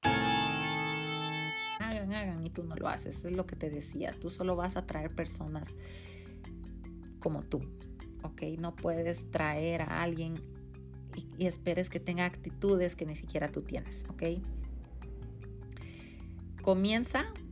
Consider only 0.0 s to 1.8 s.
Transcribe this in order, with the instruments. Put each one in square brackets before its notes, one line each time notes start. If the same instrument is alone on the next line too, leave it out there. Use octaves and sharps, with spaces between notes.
[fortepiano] C2 A2 [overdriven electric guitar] D#3 A#4 [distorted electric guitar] A4 [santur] G#5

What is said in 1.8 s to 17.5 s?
hagan, hagan, y tú no lo haces. Es lo que te decía. Tú solo vas a traer personas como tú, ¿ok? No puedes traer a alguien y, esperes que tenga actitudes que ni siquiera tú tienes, ¿ok? Comienza